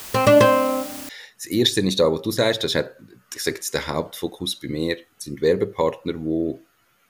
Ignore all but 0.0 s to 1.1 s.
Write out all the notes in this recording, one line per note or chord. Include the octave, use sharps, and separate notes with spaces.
C4
D4
C4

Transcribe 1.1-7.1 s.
Das erste ist da, was du sagst, das ist, ich sage jetzt, der Hauptfokus bei mir, sind Werbepartner, wo